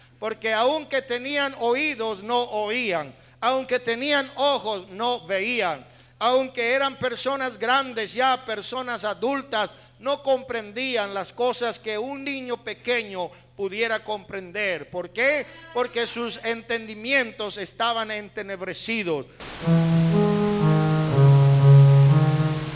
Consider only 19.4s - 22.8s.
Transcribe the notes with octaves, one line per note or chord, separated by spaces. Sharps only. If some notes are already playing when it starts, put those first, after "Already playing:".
E3
G#3
D#3
C#3
C#3
D#3